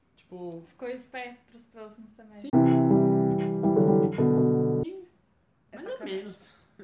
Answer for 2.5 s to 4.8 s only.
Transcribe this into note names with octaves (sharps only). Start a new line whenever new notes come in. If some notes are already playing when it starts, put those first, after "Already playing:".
C3 E3
E3 G3
E3 G3
D3 F#3
E3 G3
B2 D3
B2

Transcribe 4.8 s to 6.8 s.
sim, É mais ou sacanagem. menos.